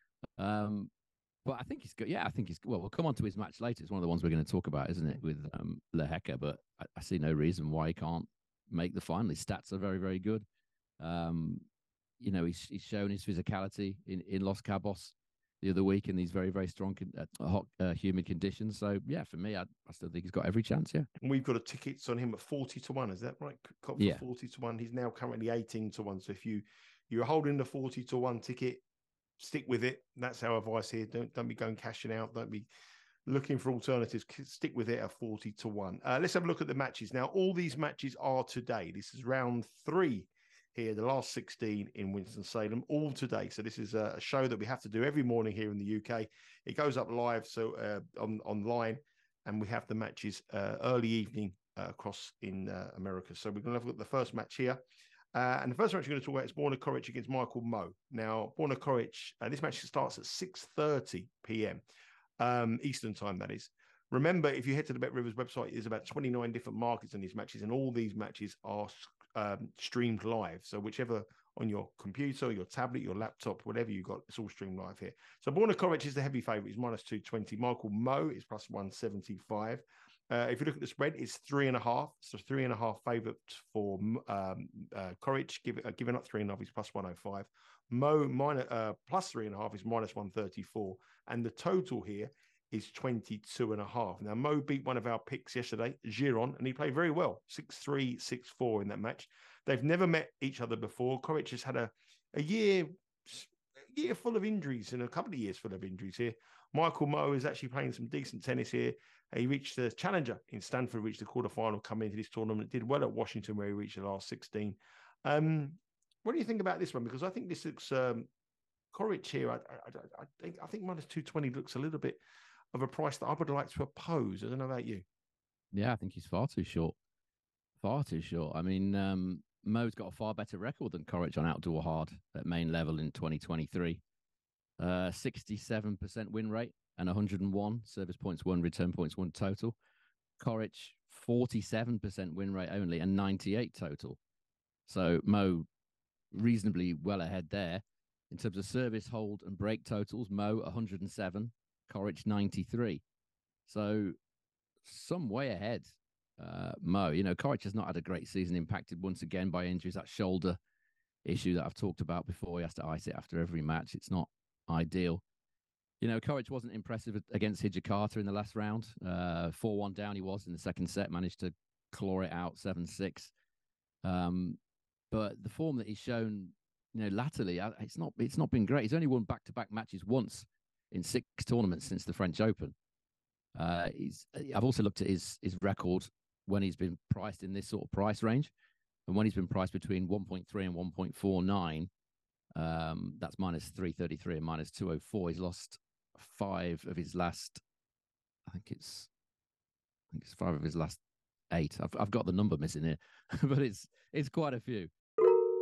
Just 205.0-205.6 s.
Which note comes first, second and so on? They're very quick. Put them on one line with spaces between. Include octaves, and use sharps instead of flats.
A4 F#4 A#4 A#5